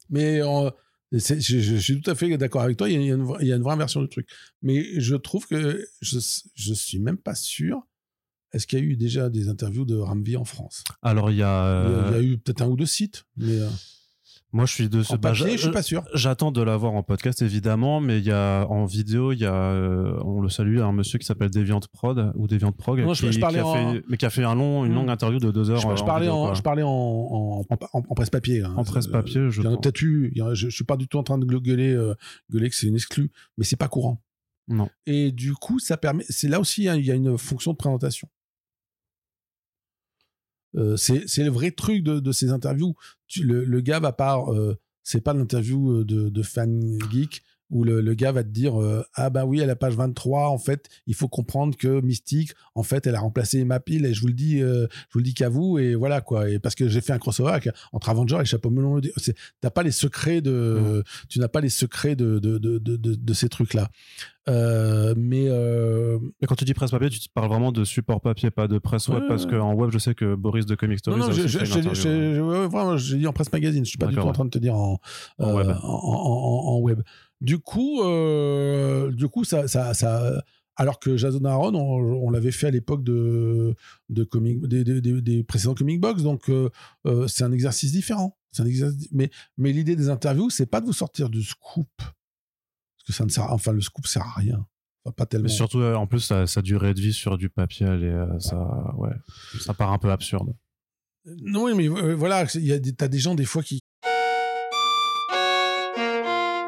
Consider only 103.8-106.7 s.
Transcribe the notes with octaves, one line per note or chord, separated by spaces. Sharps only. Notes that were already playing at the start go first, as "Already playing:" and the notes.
A#4 F#5
D6
F#4 C#5
A#3 A#4
F4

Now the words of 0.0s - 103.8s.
Mais je, suis tout à fait d'accord avec toi. Il y, a, une, vraie- il y a une vraie version du truc. Mais je trouve que je je suis même pas sûr. Est-ce qu'il y a eu déjà des interviews de Ramvi en France? Alors il y a, Il y a- euh, il y a eu peut-être un ou deux sites, mais euh, moi je suis de ce en papier, je suis pas sûr. J'attends de l'avoir en podcast évidemment, mais il y a en vidéo, il y a, euh, on le salue, un monsieur qui s'appelle Deviant Prod ou Deviant Prog, Non, je- qui, je parlais qui a en- fait, mais qui a fait un long, une Hmm. longue interview de deux heures. Je, euh, je parlais vidéo, en, je parlais en, en, presse papier. hein. En presse Euh, papier, je a pense. peut-être eu. a- je, je suis pas du tout en train de gueuler, euh, gueuler que c'est une exclue, mais c'est pas courant. Non. Et du coup, ça permet. C'est là aussi, hein, il y a une fonction de présentation. Euh, c'est le vrai truc de, de ces interviews. Le, le gars va pas. Euh, c'est pas l'interview euh, de fan geek où le, le gars va te dire euh, ah bah oui à la page 23 en fait il faut comprendre que Mystique en fait elle a remplacé Emma Peel et je vous le dis euh, je vous le dis qu'à vous et voilà quoi et parce que j'ai fait un crossover avec- entre Avenger et Chapeau melon t'as pas les secrets de tu n'as pas les secrets de de de de, ces trucs là euh, mais Mais quand tu dis presse papier, tu parles vraiment de support papier, pas de presse web, Ouais, parce que en web, je sais que Boris de Comic Stories non, non, j'ai dit en presse magazine. Je suis pas du tout en train de te dire en, En web. en, en- en- en web. Du coup, euh, du coup, ça, ça, ça, alors que Jason Aaron, on, l'avait fait à l'époque de, des, précédents comic box, donc euh, euh, c'est un exercice différent. Un exercice, mais, mais l'idée des interviews, c'est pas de vous sortir du scoop, parce que ça ne sert, enfin, le scoop sert à rien. Pas tellement. Mais surtout, en plus, sa durée de vie sur du papier, euh, ça, ouais, ça part un peu absurde. Non, oui, mais euh, voilà, il y a des, t'as des gens des fois qui,